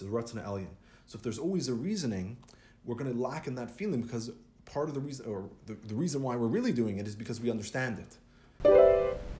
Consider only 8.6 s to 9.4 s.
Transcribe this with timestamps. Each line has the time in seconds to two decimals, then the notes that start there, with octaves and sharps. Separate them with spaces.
8.65 D5
8.68 G4
8.71 B4
8.75 C5
8.78 E5